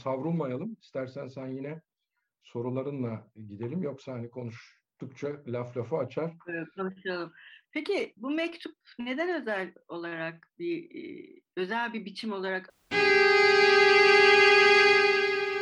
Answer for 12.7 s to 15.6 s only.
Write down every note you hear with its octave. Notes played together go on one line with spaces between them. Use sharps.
G4 G#4